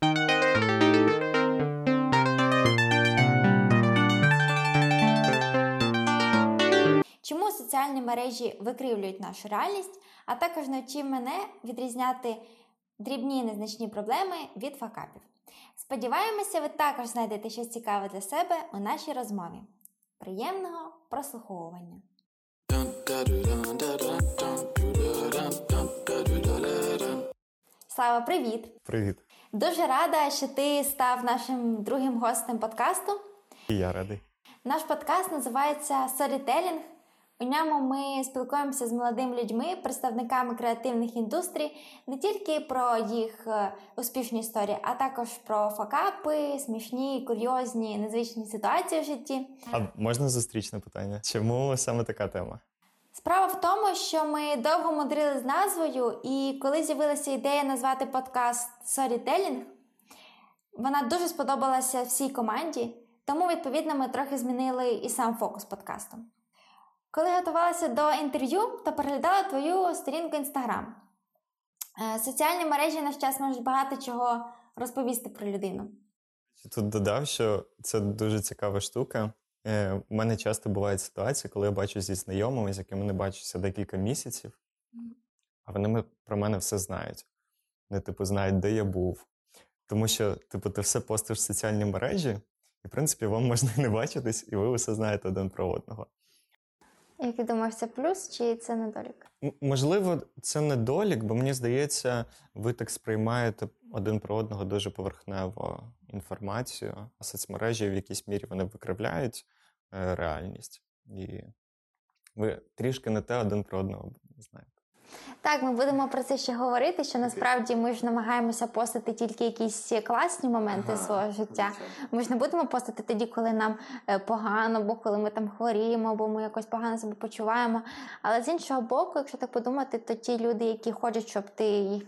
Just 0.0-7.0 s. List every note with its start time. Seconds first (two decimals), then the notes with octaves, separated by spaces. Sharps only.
0.02 D#3 G5
0.16 F#5
0.28 C4 D#5
0.42 C5
0.55 A2 A#4
0.62 A4
0.69 G4
0.81 D#4 G4
0.94 A4
1.07 D#3 A4
1.21 C5
1.34 C4 A#4
1.60 D3
1.87 C4
2.12 C3 A#4
2.26 C5
2.38 C4 D5
2.52 D#5
2.65 A#2 C6
2.78 A5
2.91 D4 G5
3.05 G5
3.17 C3 F#5
3.44 G3
3.70 A#2 D#5
3.83 D5
3.96 D4 F#5
4.09 F#5
4.22 D3 G5
4.31 A5
4.40 G5
4.48 D4 A5
4.56 G5
4.65 A5
4.74 D3 G5
4.82 A5
4.91 G5
4.99 A3 A5
5.07 G5
5.16 A5
5.24 G5
5.28 C3 A5
5.41 G5
5.54 C4
5.80 A#2 A5
5.94 G5
6.07 D4 G5
6.20 A#4
6.33 A2 A#4
6.59 D4 F#4
6.72 G4
6.85 D#3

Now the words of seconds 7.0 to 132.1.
чому соціальні мережі викривлюють нашу реальність, а також навчив мене відрізняти дрібні незначні проблеми від факапів. Сподіваємося, ви також знайдете щось цікаве для себе у нашій розмові. Приємного прослуховування! Слава, привіт! Привіт. Дуже рада, що ти став нашим другим гостем подкасту. І я радий. Наш подкаст називається Storytelling. У ньому ми спілкуємося з молодими людьми, представниками креативних індустрій, не тільки про їх е, успішні історії, а також про факапи, смішні, курйозні, незвичні ситуації в житті. А можна зустрічне питання? Чому саме така тема? Справа в тому, що ми довго мудрили з назвою, і коли з'явилася ідея назвати подкаст Storytelling, вона дуже сподобалася всій команді, тому, відповідно, ми трохи змінили і сам фокус подкасту. Коли готувалася до інтерв'ю, то переглядала твою сторінку Інстаграм. Е, Соціальні мережі наш час можуть багато чого розповісти про людину. Тут додав, що це дуже цікава штука. Е, У мене часто бувають ситуації, коли я бачу зі знайомими, з якими не бачуся декілька місяців, а вони про мене все знають. Вони, типу, знають, де я був. Тому що, типу, ти все постиш в соціальні мережі, і, в принципі, вам можна не бачитись, і ви все знаєте один про одного. Як ти думаєш, це плюс чи це недолік? Можливо, це недолік, бо мені здається, ви так сприймаєте один про одного дуже поверхнево інформацію, а соцмережі в якійсь мірі вони викривляють е, реальність. І ви трішки не те один про одного знаєте. Так, ми будемо про це ще говорити, що насправді ми ж намагаємося постати тільки якісь класні моменти свого життя. Ми ж не будемо постати тоді, коли нам е, погано, або коли ми там хворіємо, або ми якось погано себе почуваємо. Але з іншого боку, якщо так подумати, то ті люди, які хочуть, щоб ти їх